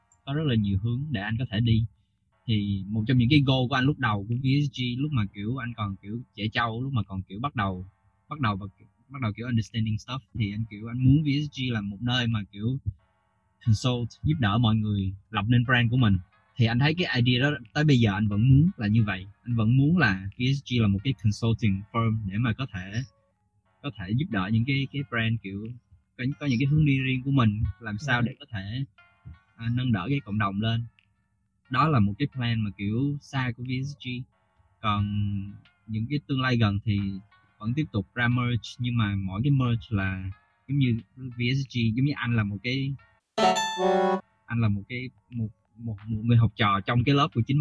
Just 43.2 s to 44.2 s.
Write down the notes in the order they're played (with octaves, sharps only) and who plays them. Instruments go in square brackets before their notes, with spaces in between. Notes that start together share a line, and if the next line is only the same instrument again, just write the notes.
[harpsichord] F#3 A3
A5
[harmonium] F#3 G3 F#4